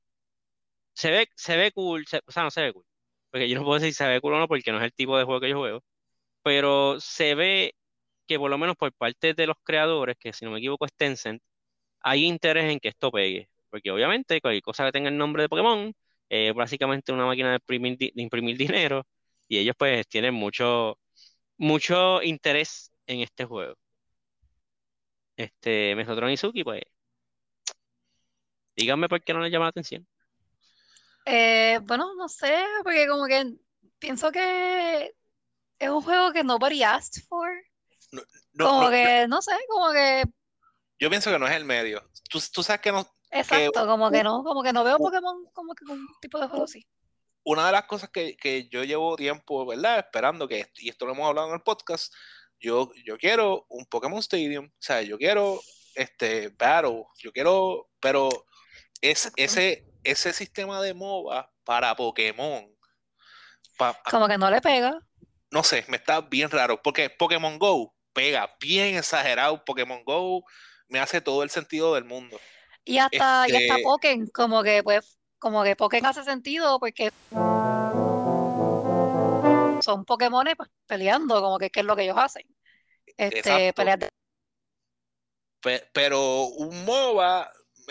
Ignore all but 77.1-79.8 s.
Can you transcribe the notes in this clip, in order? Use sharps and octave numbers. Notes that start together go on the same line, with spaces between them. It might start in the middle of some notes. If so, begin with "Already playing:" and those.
A2 F3 A3
B2
A2 F3 B3
C3 F3
A2 E3
A2 F3 C4
A2 E3
B2 D4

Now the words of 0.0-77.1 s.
Se ve, se ve cool, o sea, no se ve cool. Porque yo no puedo decir si se ve cool o no, porque no es el tipo de juego que yo juego. Pero se ve que por lo menos por parte de los creadores, que si no me equivoco es Tencent, hay interés en que esto pegue. Porque obviamente cualquier cosa que tenga el nombre de Pokémon, es básicamente una máquina de imprimir, de imprimir dinero, y ellos pues tienen mucho, mucho interés en este juego. Este, Mesotron y Suki, pues, díganme por qué no les llama la atención. Eh, bueno, no sé, porque como que pienso que es un juego que nobody asked for. como que, no sé, como que... Yo pienso que no es el medio. Tú, tú sabes que no... Exacto, como que no, como que no veo Pokémon como que un tipo de juego así. Una de las cosas que, que yo llevo tiempo, ¿verdad? Esperando que, y esto lo hemos hablado en el podcast, yo, yo quiero un Pokémon Stadium, o sea, yo quiero este Battle, yo quiero, pero es, ese, ese sistema de MOBA para Pokémon. Como que no le pega. No sé, me está bien raro, porque Pokémon Go pega bien exagerado, Pokémon Go me hace todo el sentido del mundo. Y hasta, y hasta este Pokémon, como que pues, como que Pokémon hace sentido porque